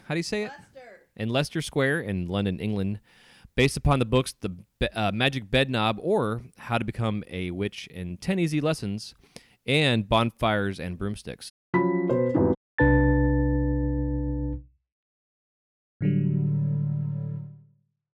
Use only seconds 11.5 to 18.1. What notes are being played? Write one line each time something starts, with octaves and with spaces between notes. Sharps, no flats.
F3 F#3 C#4 B5 B6
B2 B3 C5
G#1 E2 G3 B3 D#4 F#4
B1 C3 D4 B4 A5 A6
A2 D3 F#3 G3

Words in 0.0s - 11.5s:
How do you say it? In Leicester Square in London, England, based upon the books The uh, Magic Bedknob or How to Become a Witch in 10 Easy Lessons and Bonfires and Broomsticks.